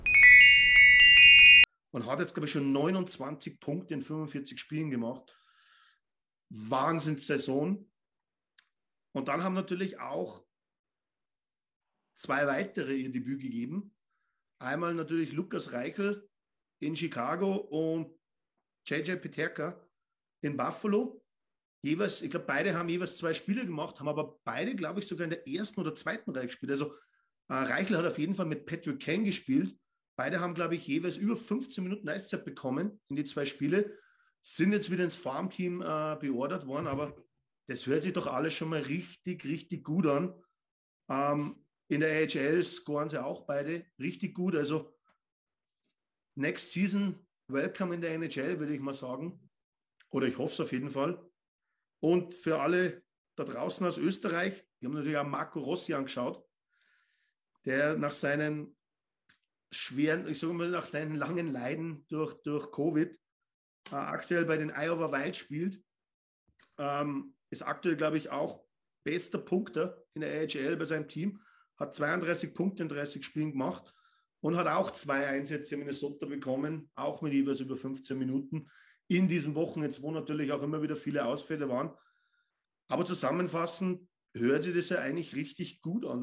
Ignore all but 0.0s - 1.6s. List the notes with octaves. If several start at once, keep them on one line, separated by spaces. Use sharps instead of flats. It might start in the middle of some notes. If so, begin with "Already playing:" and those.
D#7
C#7
B6
C#7
F7
C#7
F7
D#7
F7
D#7
F7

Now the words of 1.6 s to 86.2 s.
und hat jetzt, glaube ich, schon 29 Punkte in 45 Spielen gemacht. Wahnsinnssaison. Und dann haben natürlich auch zwei weitere ihr Debüt gegeben. Einmal natürlich Lukas Reichel in Chicago und JJ Peterka in Buffalo. Jeweils, ich glaube, beide haben jeweils zwei Spiele gemacht, haben aber beide, glaube ich, sogar in der ersten oder zweiten Reihe gespielt. Also Reichel hat auf jeden Fall mit Patrick Kane gespielt. Beide haben, glaube ich, jeweils über 15 Minuten Eiszeit bekommen in die zwei Spiele. Sind jetzt wieder ins Farmteam äh, beordert worden, aber das hört sich doch alles schon mal richtig, richtig gut an. Ähm, in der AHL scoren sie auch beide richtig gut. Also next season, welcome in der NHL, würde ich mal sagen. Oder ich hoffe es auf jeden Fall. Und für alle da draußen aus Österreich, die haben natürlich auch Marco Rossi angeschaut, der nach seinen schweren, ich sage mal, nach seinen langen Leiden durch, durch Covid äh, aktuell bei den Iowa Wild spielt. Ähm, ist aktuell, glaube ich, auch bester Punkter in der AHL bei seinem Team. Hat 32 Punkte in 30 Spielen gemacht und hat auch zwei Einsätze in Minnesota bekommen, auch mit jeweils über 15 Minuten in diesen Wochen, jetzt wo natürlich auch immer wieder viele Ausfälle waren. Aber zusammenfassend hört sich das ja eigentlich richtig gut an.